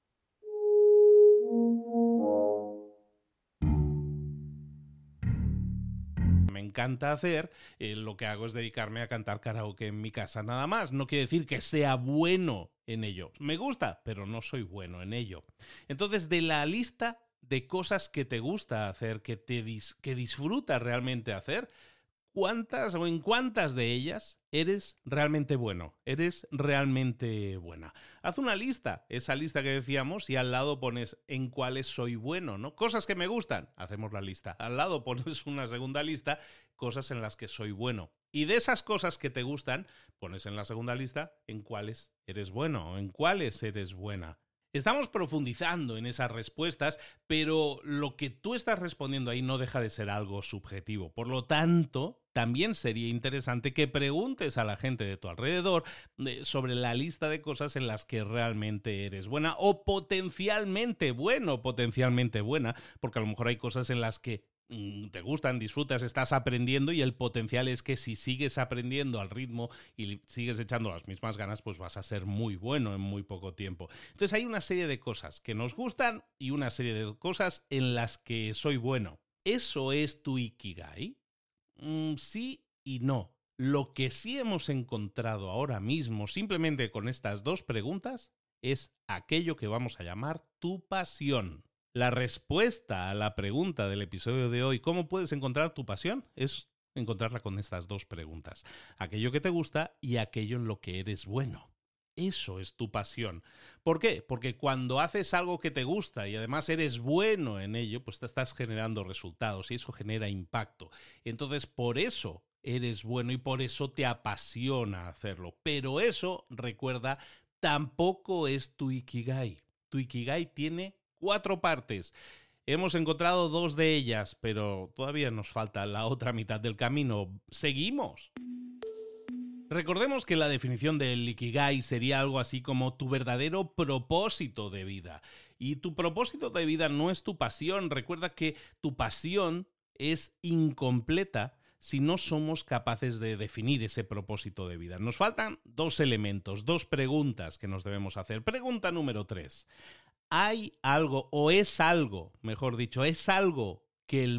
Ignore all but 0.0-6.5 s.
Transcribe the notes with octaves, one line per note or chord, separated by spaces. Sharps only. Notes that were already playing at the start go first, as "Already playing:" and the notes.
G#4
A#3
A#3
G#2
D2
D1
F1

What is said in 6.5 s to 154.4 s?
me encanta hacer, eh, lo que hago es dedicarme a cantar karaoke en mi casa nada más. No quiere decir que sea bueno en ello. Me gusta, pero no soy bueno en ello. Entonces, de la lista de cosas que te gusta hacer, que, te que disfrutas realmente hacer, ¿cuántas o en cuántas de ellas eres realmente bueno, eres realmente buena. Haz una lista, esa lista que decíamos, y al lado pones en cuáles soy bueno, ¿no? Cosas que me gustan, hacemos la lista. Al lado pones una segunda lista, cosas en las que soy bueno. Y de esas cosas que te gustan, pones en la segunda lista en cuáles eres bueno, en cuáles eres buena. Estamos profundizando en esas respuestas, pero lo que tú estás respondiendo ahí no deja de ser algo subjetivo. Por lo tanto, también sería interesante que preguntes a la gente de tu alrededor eh, sobre la lista de cosas en las que realmente eres buena o potencialmente bueno, potencialmente buena, porque a lo mejor hay cosas en las que te gustan, disfrutas, estás aprendiendo y el potencial es que si sigues aprendiendo al ritmo y sigues echando las mismas ganas, pues vas a ser muy bueno en muy poco tiempo. Entonces hay una serie de cosas que nos gustan y una serie de cosas en las que soy bueno. ¿Eso es tu Ikigai? Mm, sí y no. Lo que sí hemos encontrado ahora mismo, simplemente con estas dos preguntas, es aquello que vamos a llamar tu pasión. La respuesta a la pregunta del episodio de hoy, ¿cómo puedes encontrar tu pasión? Es encontrarla con estas dos preguntas. Aquello que te gusta y aquello en lo que eres bueno. Eso es tu pasión. ¿Por qué? Porque cuando haces algo que te gusta y además eres bueno en ello, pues te estás generando resultados y eso genera impacto. Entonces, por eso eres bueno y por eso te apasiona hacerlo. Pero eso, recuerda, tampoco es tu Ikigai. Tu Ikigai tiene cuatro partes. Hemos encontrado dos de ellas, pero todavía nos falta la otra mitad del camino. ¿Seguimos? Recordemos que la definición del Ikigai sería algo así como tu verdadero propósito de vida. Y tu propósito de vida no es tu pasión. Recuerda que tu pasión es incompleta si no somos capaces de definir ese propósito de vida. Nos faltan dos elementos, dos preguntas que nos debemos hacer. Pregunta número tres hay algo, o es algo, mejor dicho, es algo que el